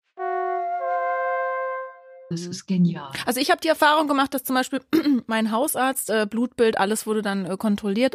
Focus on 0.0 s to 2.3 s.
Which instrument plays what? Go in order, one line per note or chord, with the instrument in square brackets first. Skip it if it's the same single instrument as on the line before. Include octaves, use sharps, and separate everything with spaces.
[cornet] F#4 [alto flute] F5
[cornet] C5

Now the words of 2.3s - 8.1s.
Das mhm. ist genial. Also ich habe die Erfahrung gemacht, dass zum Beispiel mein Hausarzt, äh, Blutbild, alles wurde dann äh, kontrolliert.